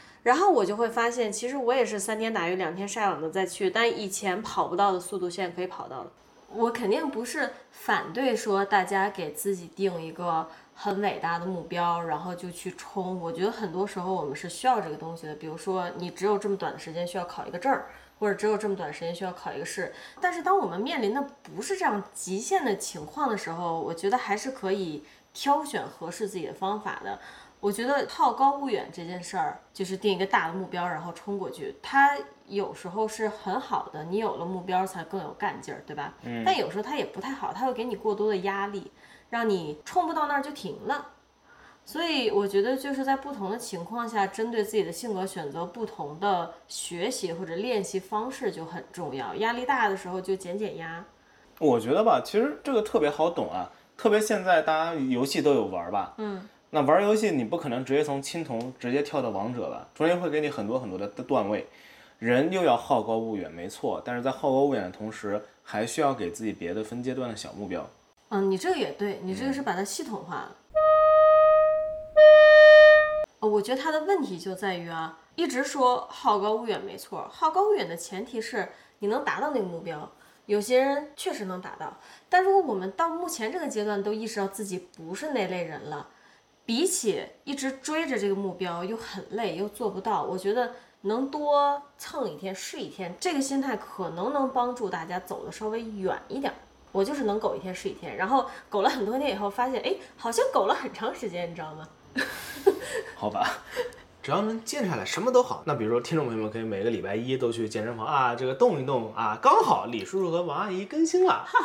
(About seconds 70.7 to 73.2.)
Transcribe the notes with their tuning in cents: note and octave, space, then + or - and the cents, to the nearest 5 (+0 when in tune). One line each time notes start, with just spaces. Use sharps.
D#5 +0
D#5 -30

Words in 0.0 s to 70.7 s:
然后我就会发现，其实我也是三天打鱼两天晒网的再去，但以前跑不到的速度现在可以跑到了。我肯定不是反对说大家给自己定一个很伟大的目标，然后就去冲。我觉得很多时候我们是需要这个东西的。比如说，你只有这么短的时间需要考一个证儿，或者只有这么短时间需要考一个试。但是当我们面临的不是这样极限的情况的时候，我觉得还是可以挑选合适自己的方法的。我觉得好高骛远这件事儿，就是定一个大的目标，然后冲过去，它有时候是很好的。你有了目标，才更有干劲儿，对吧？嗯。但有时候它也不太好，它会给你过多的压力，让你冲不到那儿就停了。所以我觉得就是在不同的情况下，针对自己的性格选择不同的学习或者练习方式就很重要。压力大的时候就减减压。我觉得吧，其实这个特别好懂啊，特别现在大家游戏都有玩吧，嗯。那玩游戏你不可能直接从青铜直接跳到王者吧？中间会给你很多很多的段位，人又要好高骛远，没错。但是在好高骛远的同时，还需要给自己别的分阶段的小目标。嗯，你这个也对，你这个是把它系统化了。